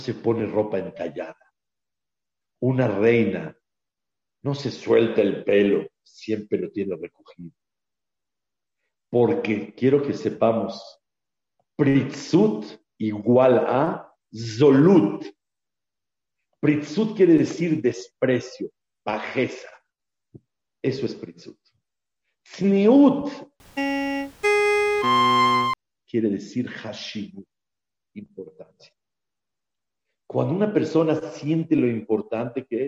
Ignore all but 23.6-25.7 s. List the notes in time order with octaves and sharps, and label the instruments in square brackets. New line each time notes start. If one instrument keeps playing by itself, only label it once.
[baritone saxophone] C#4
G#4
[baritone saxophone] B2 [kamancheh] C6